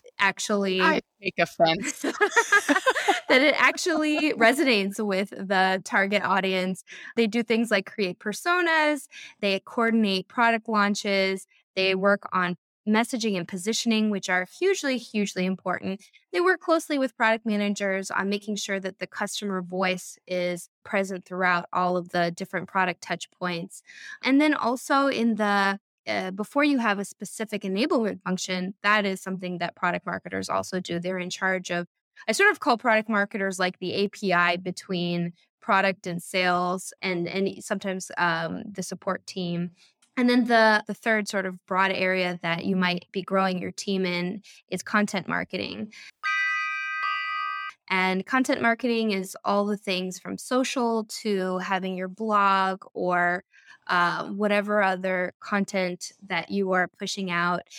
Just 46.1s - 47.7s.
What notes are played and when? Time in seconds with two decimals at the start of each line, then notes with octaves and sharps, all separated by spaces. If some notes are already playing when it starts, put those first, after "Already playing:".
46.24 D#6 G6 B6 D7 D#7
47.03 D6 D#6 B6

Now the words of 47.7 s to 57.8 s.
And content marketing is all the things from social to having your blog or uh, whatever other content that you are pushing out.